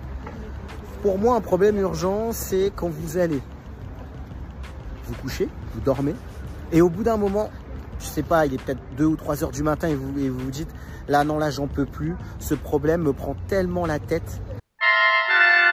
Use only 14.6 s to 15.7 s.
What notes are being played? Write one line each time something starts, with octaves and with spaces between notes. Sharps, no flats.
E5 F5 A5 A#5 C6
F4 G4 F5 F#5 A5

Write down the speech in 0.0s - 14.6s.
Pour moi, un problème urgent, c'est quand vous allez vous coucher, vous dormez, et au bout d'un moment, je sais pas, il est peut-être 2 ou 3 heures du matin et vous vous, dites, là non, là j'en peux plus, ce problème me prend tellement la tête